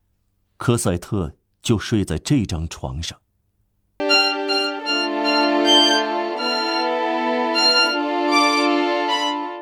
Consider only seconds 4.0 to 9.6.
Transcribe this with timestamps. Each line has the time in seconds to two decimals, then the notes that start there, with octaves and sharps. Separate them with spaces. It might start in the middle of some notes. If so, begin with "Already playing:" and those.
Already playing: D4 G4
4.10 F6
4.48 F6
4.87 A3 D4 F4 A4 F6
5.25 F6
5.64 G6
6.40 B3 E4 A4 F6
7.56 F6
7.94 D4 F4 A4
8.32 D6
9.09 B5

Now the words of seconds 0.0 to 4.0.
科赛特就睡在这张床上。